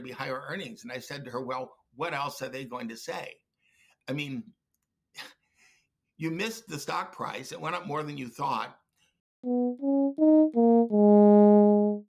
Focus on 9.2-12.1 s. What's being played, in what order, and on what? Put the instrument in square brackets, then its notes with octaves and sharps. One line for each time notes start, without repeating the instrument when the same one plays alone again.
[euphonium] B3
C#4
D#4
A#3
G#3